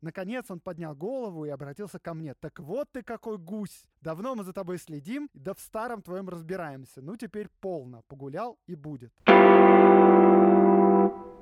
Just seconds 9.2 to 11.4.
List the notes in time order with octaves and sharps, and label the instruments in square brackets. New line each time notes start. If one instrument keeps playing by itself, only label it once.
[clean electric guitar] G3 B3 E4 F4 G4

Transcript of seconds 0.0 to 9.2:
Наконец он поднял голову и обратился ко мне. Так вот какой гусь! Давно мы за тобой следим, да в старом твоем разбираемся. Ну, теперь полно. Погулял и будет.